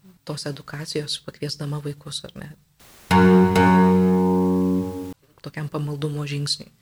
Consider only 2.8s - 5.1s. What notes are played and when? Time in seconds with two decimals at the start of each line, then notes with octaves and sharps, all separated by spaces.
3.11 F#2
3.56 F#2